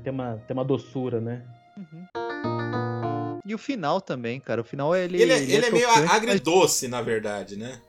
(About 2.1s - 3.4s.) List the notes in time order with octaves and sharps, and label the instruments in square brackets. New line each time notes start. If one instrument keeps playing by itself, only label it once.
[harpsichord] A#3 [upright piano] F4
[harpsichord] D4
[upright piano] A#2 [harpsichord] D#4
[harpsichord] D4
[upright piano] A#2 [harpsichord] B3
[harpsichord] D3 [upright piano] F4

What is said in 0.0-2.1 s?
Tem uma, tem uma doçura, né? Uhum.